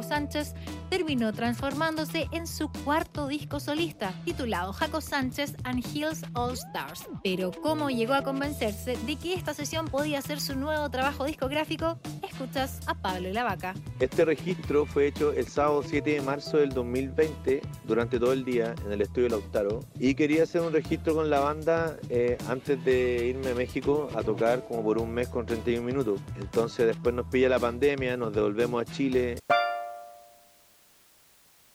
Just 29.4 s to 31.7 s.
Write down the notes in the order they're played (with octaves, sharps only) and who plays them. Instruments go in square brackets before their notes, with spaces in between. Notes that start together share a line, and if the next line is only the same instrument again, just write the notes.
[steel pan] D5 F5 D6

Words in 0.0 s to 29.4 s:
Sánchez terminó transformándose en su cuarto disco solista, titulado Jaco Sánchez and Hills All Stars. Pero ¿cómo llegó a convencerse de que esta sesión podía ser su nuevo trabajo discográfico? Escuchas a Pablo y la Vaca. Este registro fue hecho el sábado 7 de marzo del 2020 durante todo el día en el estudio Lautaro y quería hacer un registro con la banda eh, antes de irme a México a tocar como por un mes con 31 minutos. Entonces después nos pilla la pandemia, nos devolvemos a Chile,